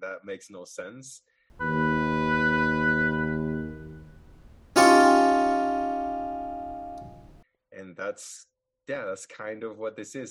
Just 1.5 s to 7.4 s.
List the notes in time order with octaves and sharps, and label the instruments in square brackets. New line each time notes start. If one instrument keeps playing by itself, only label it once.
[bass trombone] D#2 [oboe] B4
[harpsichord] C#4 D#4 F4 G4 A5 C#6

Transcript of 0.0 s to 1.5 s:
that makes no sense.